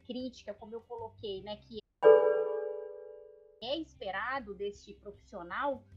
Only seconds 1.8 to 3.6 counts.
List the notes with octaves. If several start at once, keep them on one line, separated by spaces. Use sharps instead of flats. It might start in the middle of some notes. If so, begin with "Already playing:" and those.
G#4 A4 B4 D5 G#5 B5